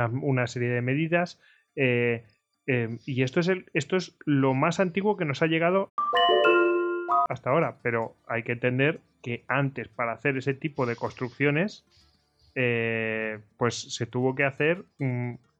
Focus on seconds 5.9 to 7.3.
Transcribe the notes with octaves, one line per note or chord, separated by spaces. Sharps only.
D6
B4 F5 C6 A6 A#6 F#7
F#4 A4 D5
F4 A4 C6 F6 E7
F5 B5 C#6 D#6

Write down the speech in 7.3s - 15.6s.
hasta ahora, pero hay que entender que antes para hacer ese tipo de construcciones eh, pues se tuvo que hacer mm,